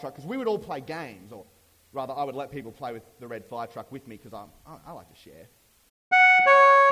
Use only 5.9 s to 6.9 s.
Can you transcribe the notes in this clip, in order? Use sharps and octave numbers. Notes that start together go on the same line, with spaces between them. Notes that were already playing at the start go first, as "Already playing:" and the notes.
F#5
C#5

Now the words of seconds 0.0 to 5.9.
truck because we would all play games, or rather, I would let people play with the red fire truck with me because I, I like to share.